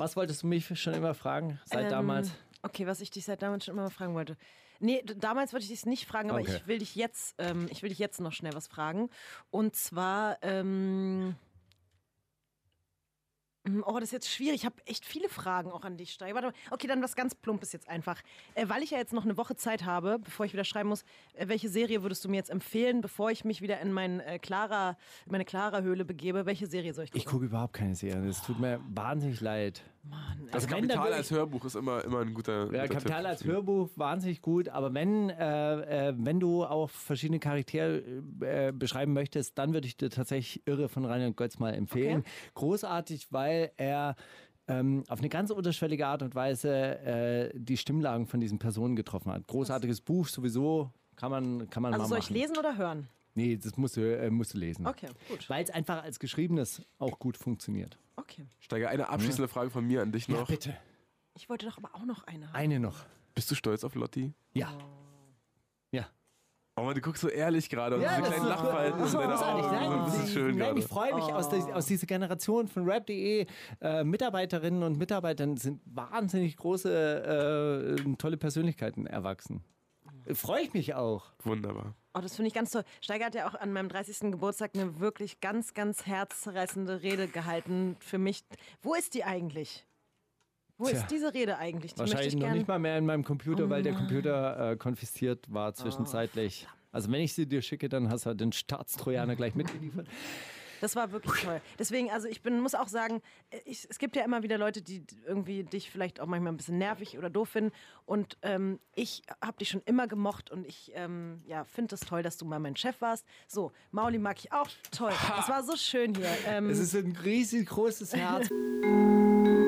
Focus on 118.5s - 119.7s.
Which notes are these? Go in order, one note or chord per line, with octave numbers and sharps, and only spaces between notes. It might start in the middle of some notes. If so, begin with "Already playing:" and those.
Already playing: B3 F#4 G#4
G#3 B3 F#4 G#4
A3 C#4 F#4 G#4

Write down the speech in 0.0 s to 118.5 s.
Was wolltest du mich schon immer fragen, seit Ähm, damals? Okay, was ich dich seit damals schon immer mal fragen wollte. Nee, damals wollte ich dich nicht fragen, aber Okay. ich will dich jetzt, ähm, ich will dich jetzt noch schnell was fragen. Und zwar, ähm, mm, oh, das ist jetzt schwierig. Ich habe echt viele Fragen auch an dich, Steiger. Warte mal. Okay, dann was ganz Plumpes jetzt einfach. Äh, weil ich ja jetzt noch eine Woche Zeit habe, bevor ich wieder schreiben muss, äh, welche Serie würdest du mir jetzt empfehlen, bevor ich mich wieder in mein, äh, Clara, meine Clara-Höhle begebe? Welche Serie soll ich gucken? Ich gucke überhaupt keine Serien. Es tut mir wahnsinnig leid. Also wenn, dann Kapital würde als Hörbuch ist immer, immer ein guter, Ja, guter Kapital Tipp. als Hörbuch wahnsinnig gut, aber wenn, äh, äh, wenn du auch verschiedene Charaktere äh, beschreiben möchtest, dann würde ich dir tatsächlich Irre von Reinhard Götz mal empfehlen. Großartig, weil er ähm, auf eine ganz unterschwellige Art und Weise äh, die Stimmlagen von diesen Personen getroffen hat. Großartiges Buch sowieso, kann man, kann man Also mal soll machen. ich lesen oder hören? Nee, das musst du, äh, musst du lesen. Okay, gut. Weil es einfach als Geschriebenes auch gut funktioniert. Okay. Steiger, eine abschließende Frage von mir an dich noch. bitte. Ich wollte doch aber auch noch eine haben. Eine noch. Bist du stolz auf Lotti? Ja. Ja. Oh man, du guckst so ehrlich gerade und Ja, diese das kleinen ist- Lachfalten Das in großartig. Augen. Nein, das ist schön nein gerade. ich freue mich aus, der, aus dieser Generation von Rap.de. Äh, Mitarbeiterinnen und Mitarbeitern sind wahnsinnig große, äh, tolle Persönlichkeiten erwachsen. Äh, Freue ich mich auch. Wunderbar. Oh, das finde ich ganz toll. Steiger hat ja auch an meinem 30. Geburtstag eine wirklich ganz, ganz herzzerreißende Rede gehalten für mich. Wo ist die eigentlich? Wo Tja. ist diese Rede eigentlich? Die Wahrscheinlich noch nicht mal mehr in meinem Computer, weil der Computer äh, konfisziert war zwischenzeitlich. Also wenn ich sie dir schicke, dann hast du halt den Staatstrojaner gleich mitgeliefert. Das war wirklich toll. Deswegen, also ich bin, muss auch sagen, ich, es gibt ja immer wieder Leute, die irgendwie dich vielleicht auch manchmal ein bisschen nervig oder doof finden. Und ähm, ich habe dich schon immer gemocht und ich ähm, ja, finde es toll, dass du mal mein Chef warst. So, Mauli mag ich auch toll. Das war so schön hier. Ähm, Es ist ein riesig großes Herz.